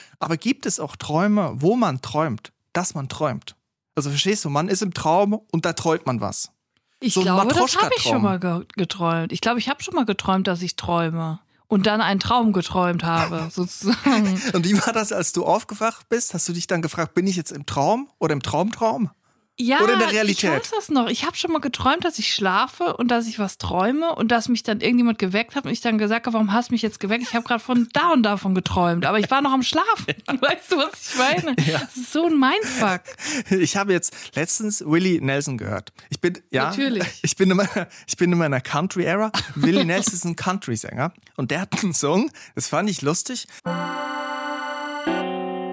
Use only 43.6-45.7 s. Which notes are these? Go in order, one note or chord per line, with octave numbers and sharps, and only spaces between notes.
F3 C4 D4 F#6
F#3 C4 E4